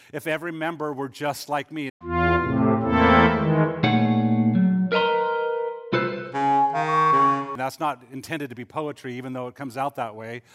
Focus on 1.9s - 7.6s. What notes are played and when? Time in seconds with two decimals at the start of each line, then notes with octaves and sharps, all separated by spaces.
2.03 E2 F4
2.40 A2 C3
2.83 E2 A3 A#3 C4 E4 A4
3.35 D#3 E3 G#3
3.83 A#2 A3 D#4 G#4 C#5 F#5
4.55 F#3
4.92 A#4 B4 D#5 A#5 C6
5.93 C2 F4 A4 B4 C5
6.34 C#3 G#5
6.73 D#3 F5
6.87 C#6
7.12 C#3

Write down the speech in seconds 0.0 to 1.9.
if every member were just like me?